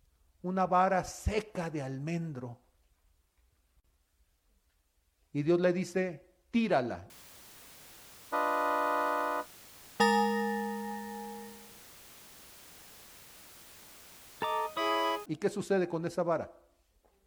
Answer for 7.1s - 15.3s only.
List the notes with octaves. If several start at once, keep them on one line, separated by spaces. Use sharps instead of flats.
D4 F4 B4 D#5
G#3 A#4 G#5 A#5 A6 A#6
A4 D#5 A#5 D6
E4 G#4 C#5 B5 D#6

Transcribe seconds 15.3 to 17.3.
¿Y qué sucede con esa vara?